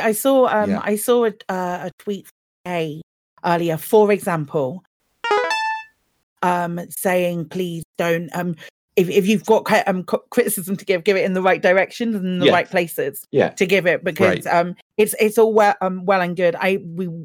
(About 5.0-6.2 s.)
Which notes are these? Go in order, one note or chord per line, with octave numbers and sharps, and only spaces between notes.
A#4
G#4
B4
E4
A5